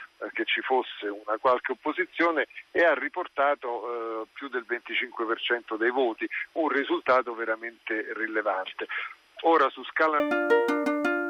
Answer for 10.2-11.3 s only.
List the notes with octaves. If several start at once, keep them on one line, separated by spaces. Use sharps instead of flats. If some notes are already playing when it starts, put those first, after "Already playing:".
Already playing: D4 D5
F4
A#4
D4
D4
F4